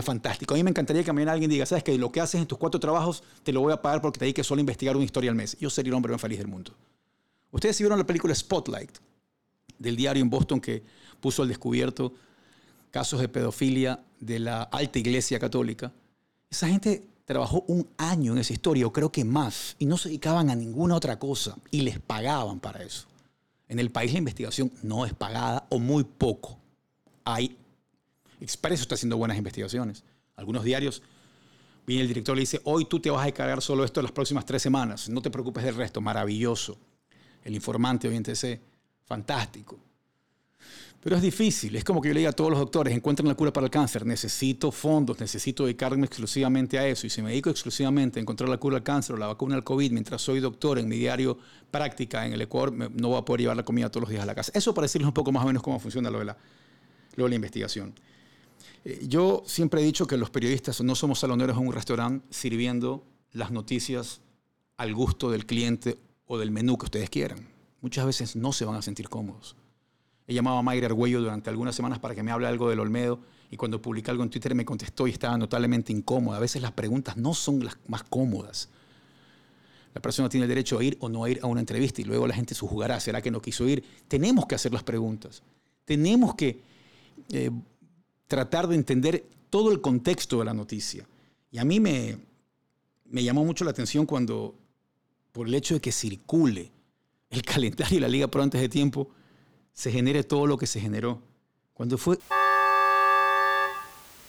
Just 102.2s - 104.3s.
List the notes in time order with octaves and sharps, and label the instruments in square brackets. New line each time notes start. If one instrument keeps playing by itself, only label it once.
[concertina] G4 C#5 A5